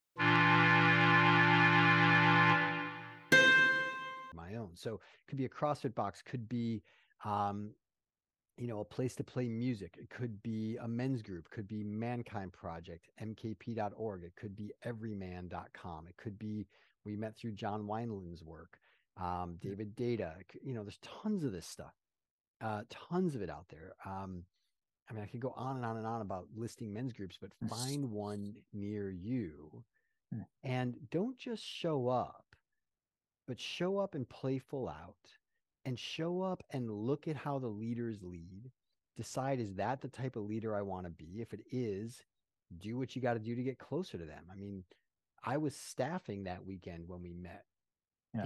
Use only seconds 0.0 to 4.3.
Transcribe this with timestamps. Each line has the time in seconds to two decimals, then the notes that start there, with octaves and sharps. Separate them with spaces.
0.18 A#2 E3 D4 F4
3.32 C5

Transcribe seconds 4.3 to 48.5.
my own. So it could be a CrossFit box, could be, um, you know, a place to play music. It could be a men's group, could be Mankind Project, mkp.org. It could be evryman.com. It could be, we met through John Wineland's work um, David Deida You know, there's tons of this stuff, uh, tons of it out there. Um, I mean, I could go on and on and on about listing men's groups, but find one near you hmm. and don't just show up, but show up and play full out and show up and look at how the leaders lead. Decide, is that the type of leader I want to be? If it is, do what you got to do to get closer to them. I mean, I was staffing that weekend when we met Yeah,